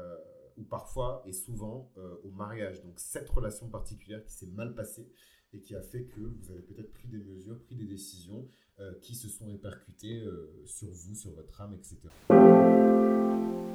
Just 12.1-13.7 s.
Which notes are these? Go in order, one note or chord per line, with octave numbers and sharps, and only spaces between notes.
F3 A3 C4 G4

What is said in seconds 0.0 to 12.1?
ou parfois et souvent au mariage. Donc cette relation particulière qui s'est mal passée et qui a fait que vous avez peut-être pris des mesures, pris des décisions euh, qui se sont répercutées euh, sur vous, sur votre âme, etc.